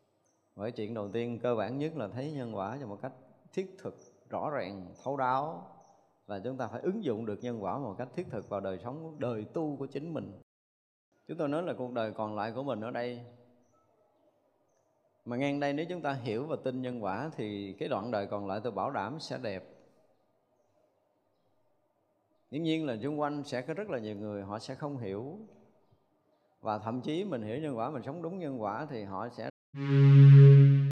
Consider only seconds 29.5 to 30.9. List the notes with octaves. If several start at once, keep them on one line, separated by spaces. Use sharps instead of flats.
C#3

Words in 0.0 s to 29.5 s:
Bởi chuyện đầu tiên cơ bản nhất là thấy nhân quả cho một cách thiết thực, rõ ràng, thấu đáo và chúng ta phải ứng dụng được nhân quả một cách thiết thực vào đời sống, đời tu của chính mình. Chúng tôi nói là cuộc đời còn lại của mình ở đây. Mà ngang đây nếu chúng ta hiểu và tin nhân quả thì cái đoạn đời còn lại tôi bảo đảm sẽ đẹp. Dĩ nhiên là xung quanh sẽ có rất là nhiều người, họ sẽ không hiểu. Và thậm chí mình hiểu nhân quả, mình sống đúng nhân quả thì họ sẽ